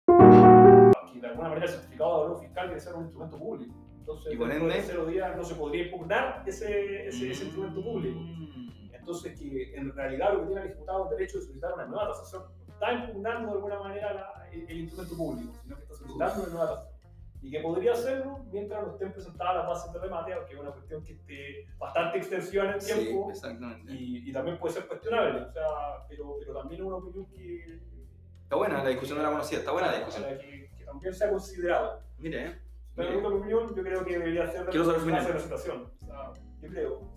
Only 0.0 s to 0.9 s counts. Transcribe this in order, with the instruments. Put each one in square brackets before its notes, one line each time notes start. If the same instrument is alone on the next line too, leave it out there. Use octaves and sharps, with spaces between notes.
[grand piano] F4
[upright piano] A#2 G3 A#3 D#4 [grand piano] F#4
[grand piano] F#4
G4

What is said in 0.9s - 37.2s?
que de alguna manera el certificado de valor fiscal debe ser un instrumento público. Entonces, Y por ende- tercero día no se podría impugnar ese, ese, ese instrumento público. Mm. Entonces, que en realidad lo que tiene el ejecutado es derecho de solicitar una nueva tasación. No está impugnando de alguna manera la- el, el instrumento público, sino que está solicitando una nueva tasación. Y que podría hacerlo mientras no estén presentadas las bases de remate, aunque es una cuestión que esté bastante extensiva en el Sí, tiempo exactamente. y, y también puede ser cuestionable. O sea, pero, pero también es una opinión que. Está buena la discusión, no la conocía, está buena la discusión. a la que, que también se ha considerado. Mire, ¿eh? Pero en mi opinión, yo creo que debería ser Quiero saber una opinión. presentación. O sea, yo creo.